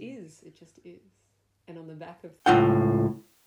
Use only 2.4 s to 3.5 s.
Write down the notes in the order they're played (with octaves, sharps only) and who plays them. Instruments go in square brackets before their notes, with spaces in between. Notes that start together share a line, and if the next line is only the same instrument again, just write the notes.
[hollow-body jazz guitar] C#2 A2 F4 F#5 G5